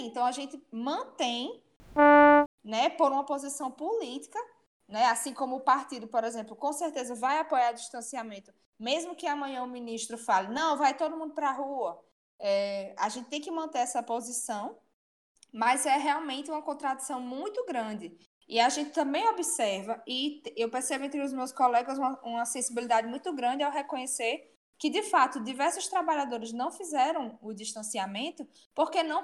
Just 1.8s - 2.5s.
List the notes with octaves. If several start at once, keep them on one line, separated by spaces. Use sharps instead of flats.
D4